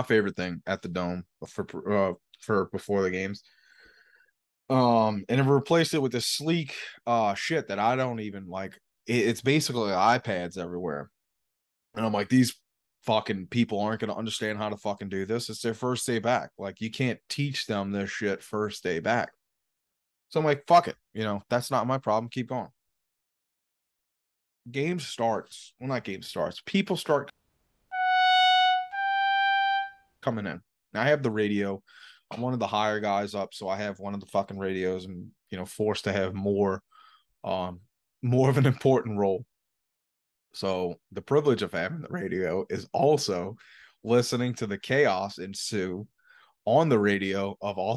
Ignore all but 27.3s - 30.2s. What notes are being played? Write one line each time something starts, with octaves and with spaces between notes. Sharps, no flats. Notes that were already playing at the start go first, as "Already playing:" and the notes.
F#5
G5